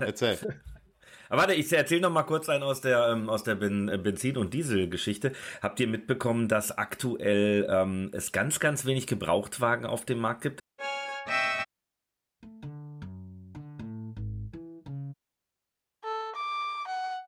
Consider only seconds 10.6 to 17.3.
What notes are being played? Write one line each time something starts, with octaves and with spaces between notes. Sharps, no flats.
C#5 G#5 F6
D#5 E5 G5 C#6 E6
A3
D3
F#2
D3
A2
G#1
E3
C#3
A4
D6
F#5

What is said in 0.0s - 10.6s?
Erzähl. Aber warte, ich erzähle noch mal kurz einen aus der ähm, aus der ben äh, Benzin- und Dieselgeschichte. Habt ihr mitbekommen, dass aktuell ähm, es ganz ganz wenig Gebrauchtwagen auf dem Markt gibt?